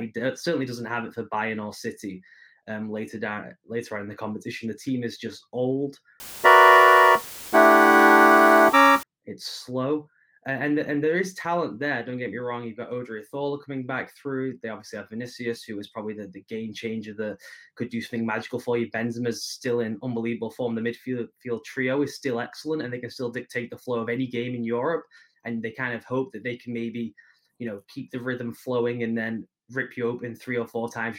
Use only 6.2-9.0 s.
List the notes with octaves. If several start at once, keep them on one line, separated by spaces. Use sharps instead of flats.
F#4 A#4 B4 D5 E5 A#5
A3 D4 E4 G4 F#5
C#4 A#5 D6 E6